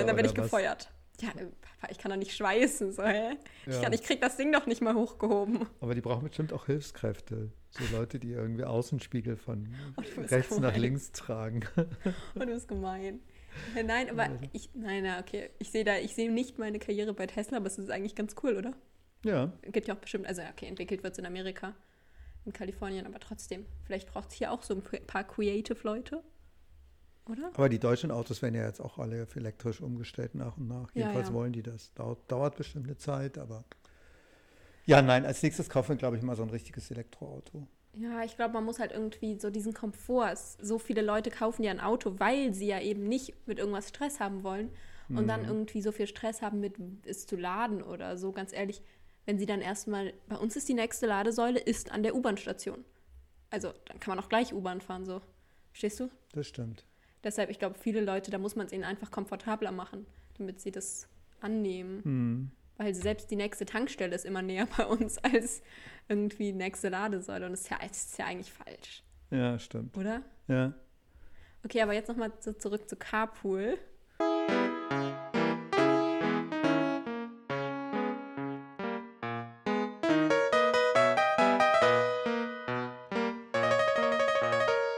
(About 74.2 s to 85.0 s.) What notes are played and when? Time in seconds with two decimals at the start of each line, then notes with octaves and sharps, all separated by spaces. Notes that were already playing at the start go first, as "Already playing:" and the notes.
Already playing: E4 G#4
74.48 G3 B3
74.91 C#3
75.34 E3 G3 A#3
75.73 G4
75.77 C#3 E4 G#4
76.21 E3 G#3 B3
76.52 D#4
76.63 D#3 C#4 E4
77.06 A#3
77.50 C#3 C#4
77.93 G#3 B3
78.37 C#3
78.79 G3 A#3
79.23 A#2
79.66 G#3 B3
80.03 E4
80.09 D#3 D#4
80.30 A#4 C#5
80.53 A#3 B4 D#5
80.74 B4 D#5
80.95 B2 C#5 E5
81.17 D#5 G5
81.38 G3 B3 E5 G#5
81.60 D#5 G5
81.74 E5
81.81 A#2 B4 D#5
82.26 A#3
82.68 B2
83.11 G3 A#3
83.54 A#2 C#5
83.63 D#5
83.71 C#5
83.79 D#5
83.88 C#5
83.96 A#3 D#5
84.03 C#5
84.12 D#5
84.19 C#5
84.28 D#5
84.35 C#5
84.41 A#2 D#5
84.52 C#5
84.60 D#5
84.68 A#4 C#5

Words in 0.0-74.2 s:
Ja, dann bin ich gefeuert. Ja, Papa, ich kann doch nicht schweißen, so, hä? Ja. Ich, kann, ich krieg das Ding doch nicht mal hochgehoben. Aber die brauchen bestimmt auch Hilfskräfte. So Leute, die irgendwie Außenspiegel von oh, rechts gemein. nach links tragen. Und oh, du bist gemein. Nein, aber ich, nein, na, okay. Ich sehe da, ich sehe nicht meine Karriere bei Tesla, aber es ist eigentlich ganz cool, oder? Ja. Gibt ja auch bestimmt, also okay, entwickelt wird es in Amerika, in Kalifornien, aber trotzdem. Vielleicht braucht es hier auch so ein paar Creative-Leute, oder? Aber die deutschen Autos werden ja jetzt auch alle auf elektrisch umgestellt nach und nach. Jedenfalls ja, ja. wollen die das. Dauert, dauert bestimmt eine Zeit, aber. Ja, nein, als nächstes kaufen wir, glaube ich, mal so ein richtiges Elektroauto. Ja, ich glaube, man muss halt irgendwie so diesen Komfort. So viele Leute kaufen ja ein Auto, weil sie ja eben nicht mit irgendwas Stress haben wollen und mhm. dann irgendwie so viel Stress haben, mit es zu laden oder so. Ganz ehrlich, wenn sie dann erstmal, bei uns ist die nächste Ladesäule, ist an der U-Bahn-Station. Also dann kann man auch gleich U-Bahn fahren, so. Verstehst du? Das stimmt. Deshalb, ich glaube, viele Leute, da muss man es ihnen einfach komfortabler machen, damit sie das annehmen. Mhm weil selbst die nächste Tankstelle ist immer näher bei uns als irgendwie die nächste Ladesäule. Und das ist ja, das ist ja eigentlich falsch. Ja, stimmt. Oder? Ja. Okay, aber jetzt nochmal so zurück zu Carpool.